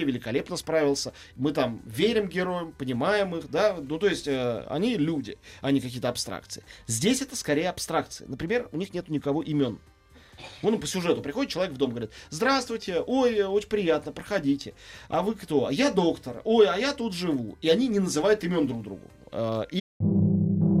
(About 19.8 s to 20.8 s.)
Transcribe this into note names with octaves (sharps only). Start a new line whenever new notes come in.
G#2 E3 G3
E3 G3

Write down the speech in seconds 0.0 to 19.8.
великолепно справился. Мы там верим героям, понимаем их, да, ну то есть э, они люди, а не какие-то абстракции. Здесь это скорее абстракции. Например, у них нет никого имен. Вон по сюжету приходит человек в дом, говорит, здравствуйте, ой, очень приятно, проходите. А вы кто? «А я доктор, ой, а я тут живу. И они не называют имен друг другу. А, и